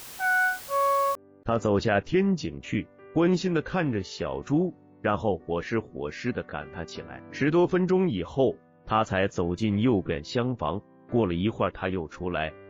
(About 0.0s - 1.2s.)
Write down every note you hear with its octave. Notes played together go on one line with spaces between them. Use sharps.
F#5
C#5